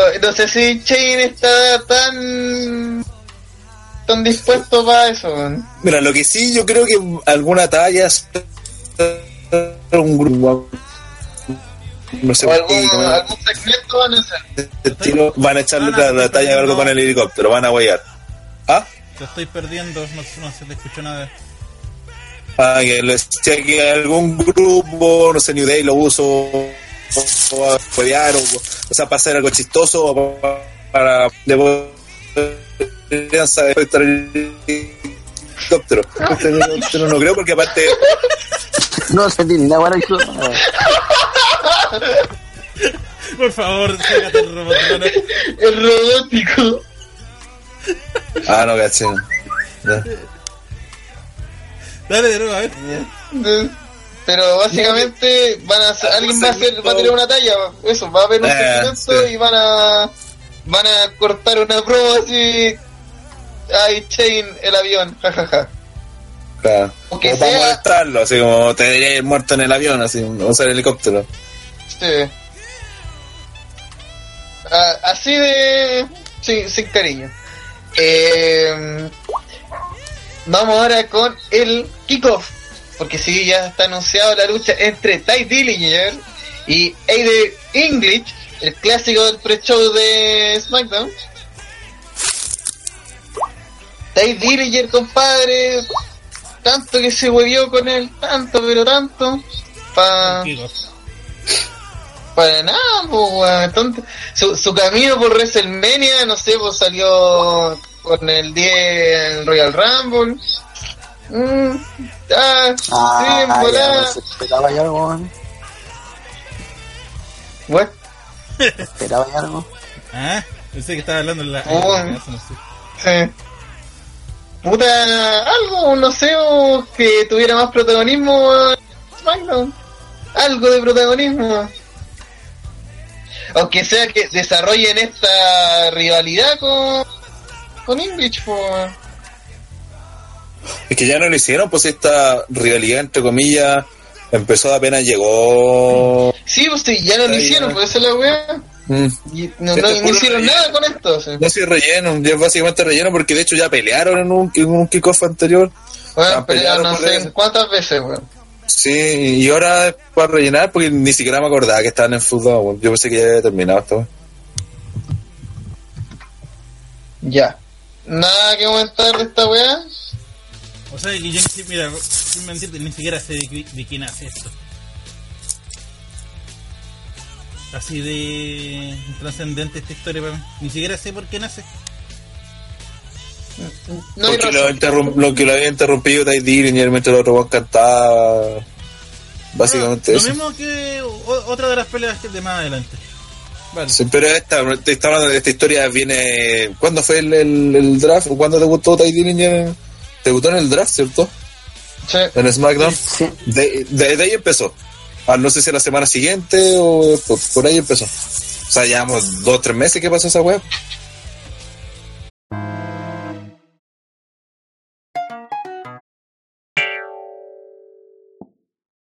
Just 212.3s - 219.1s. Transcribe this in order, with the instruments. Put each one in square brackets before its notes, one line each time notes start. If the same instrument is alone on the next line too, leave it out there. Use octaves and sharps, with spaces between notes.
[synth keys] G#2 [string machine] E3 D#4 E5 [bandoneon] F3 E4 C5
[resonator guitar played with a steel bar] F5
A#3
G#5
F#4
B2
[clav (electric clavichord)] G4 A4 C#5 D5 F5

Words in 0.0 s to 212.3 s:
no sé si Chain está tan. Tan dispuesto para eso. weón. Mira, lo que sí, yo creo que alguna talla es un grupo. No sé O algún, como algún segmento van a hacer. de estilo, van a echarle la, la talla algo con el helicóptero, van a guayar. ¿Ah? Te estoy perdiendo, no, no se te escuchó nada. Ah, que lo decía que algún grupo, no sé, New Day lo uso o a o, o sea, para hacer algo chistoso o para, para devolver saber estar el helicóptero. Pero no creo porque aparte No sentí ni nada, weón. Por favor, sácate el robot. no, no. El robótico. Ah, no caché. Dale de nuevo, a ver. Pero básicamente van a hacer- alguien va a hacer, va a tirar una talla, eso, va a haber un Eh, segmento sí. y van a van a cortar una promo así ay Chain el avión, jajaja. Claro. O para sea- molestarlo, así como te diría muerto en el avión, así, o sea, el helicóptero. Sí. Ah, así de sí, sin cariño. Eh, vamos ahora con el kickoff. Porque sí, ya está anunciado la lucha entre Ty Dillinger y Aiden English, el clásico del pre-show de SmackDown. Ty Dillinger, compadre, tanto que se huevió con él, tanto, pero tanto, pa, Kiko. para nada, pues. Tonto. Su, su camino por WrestleMania, no sé, pues salió con el 10 en Royal Rumble. Mm, ah, sí, en Ah, ya, volada. no se esperaba ya algo, weón. What? Esperaba ya algo. Ah, pensé que estaba hablando en la. Oh. en la casa, no sé. Sí. Puta, algo, no sé, o que tuviera más protagonismo SmackDown. Algo de protagonismo. Aunque sea que desarrollen esta rivalidad con, con English, pues. Es que ya no lo hicieron, pues esta rivalidad, entre comillas, empezó apenas llegó. Sí, pues sí, ya no lo hicieron, por eso es la weá. Mm. Y no, Sí, no- te no juro, hicieron relleno. nada con esto. sí. No sé, relleno, ya es básicamente relleno porque de hecho ya pelearon en un, en un kickoff anterior. Bueno, peleado no sé eso. cuántas veces, weón. Sí, y ahora es para rellenar porque ni siquiera me acordaba que estaban en fútbol. Yo pensé que ya había terminado esto. Ya. Nada que comentar de esta weá. O sea, que yo mira, sin mentirte, ni siquiera sé de, qui- de quién hace esto. Así de trascendente esta historia para mí. Ni siquiera sé por qué nace. No hay porque lo, lo que lo había interrumpido Ty Dillinger mientras el otro weón cantaba. Básicamente lo eso. mismo que otra de las peleas que de más adelante. Vale. Sí, pero esta, te está hablando de esta historia viene... ¿Cuándo fue el, el, el draft? ¿O ¿Cuándo debutó Ty Dillinger? Debutó en el draft, ¿cierto? Sí. En SmackDown. Sí. De, de, de ahí empezó. Ah, no sé si la semana siguiente o por, por ahí empezó. O sea, llevamos dos o tres meses que pasó esa web.